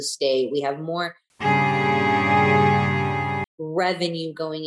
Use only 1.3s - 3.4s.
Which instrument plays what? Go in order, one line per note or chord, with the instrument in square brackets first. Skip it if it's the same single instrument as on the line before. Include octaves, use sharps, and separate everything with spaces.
[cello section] G2 A#2 C#3 G3 G4 G#4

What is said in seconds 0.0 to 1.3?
state. We have more